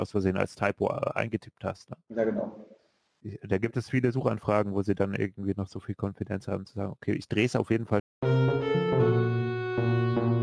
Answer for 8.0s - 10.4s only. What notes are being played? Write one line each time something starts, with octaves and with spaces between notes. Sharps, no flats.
C3 A#4
C#3
A4
F3
C3
A#2 F#4
A#2
A#2